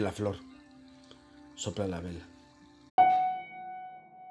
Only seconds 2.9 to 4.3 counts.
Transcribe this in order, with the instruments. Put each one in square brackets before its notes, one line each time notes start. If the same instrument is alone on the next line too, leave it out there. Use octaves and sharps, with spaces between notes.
[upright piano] F#5